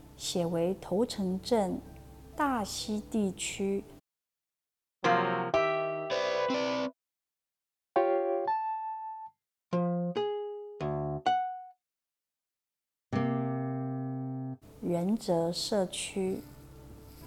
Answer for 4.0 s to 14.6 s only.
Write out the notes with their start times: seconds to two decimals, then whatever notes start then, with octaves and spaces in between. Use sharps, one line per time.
5.04 C3 F3 F#3 A#3
5.54 D#3 G4 E5
6.11 B4 C5 D5
6.50 C4 D5
7.96 F4 G4 C#5 F5 G5
8.48 A5
9.73 F3
10.17 G#4
10.80 D2
11.26 F#5
13.12 C3 A#3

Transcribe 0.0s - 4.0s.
写为头城镇大溪地区